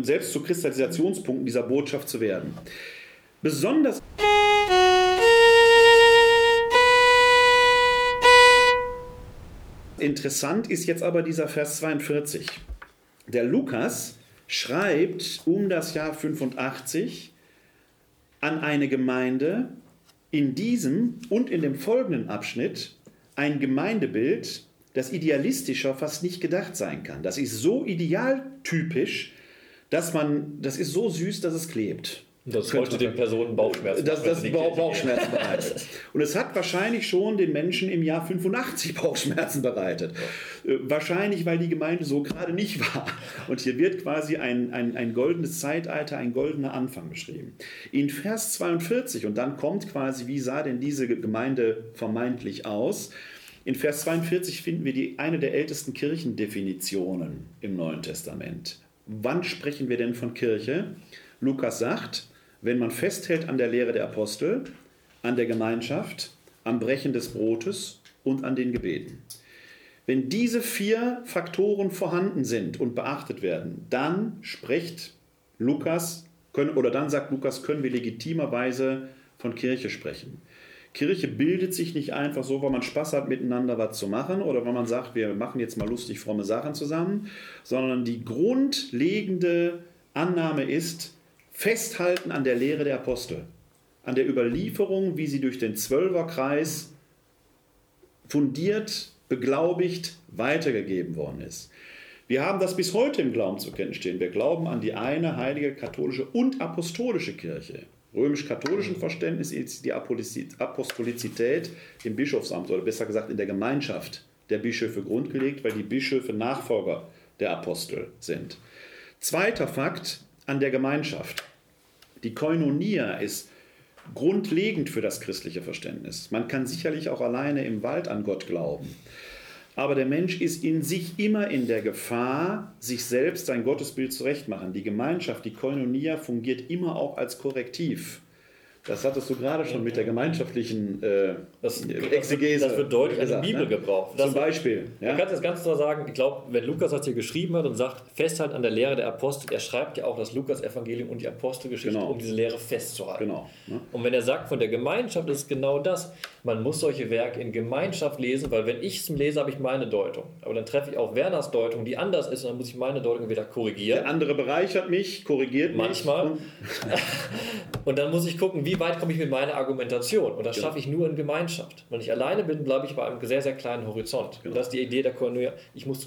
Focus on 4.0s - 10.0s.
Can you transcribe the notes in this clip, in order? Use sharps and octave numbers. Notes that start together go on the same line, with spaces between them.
G#4
F#4
A#4
B4
B4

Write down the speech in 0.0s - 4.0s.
selbst zu Kristallisationspunkten dieser Botschaft zu werden. Besonders